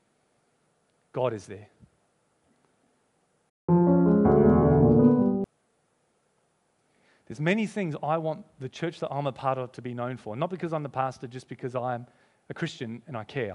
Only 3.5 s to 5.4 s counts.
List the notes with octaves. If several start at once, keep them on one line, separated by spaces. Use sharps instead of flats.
F3
C#4
G#3
D2
E1
D3
A#2
B3
G3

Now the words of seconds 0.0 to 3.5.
God is there.